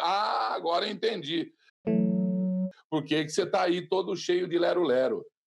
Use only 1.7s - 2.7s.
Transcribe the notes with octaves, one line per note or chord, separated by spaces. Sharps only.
E3 F#3 A3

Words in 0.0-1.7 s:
Ah, agora entendi.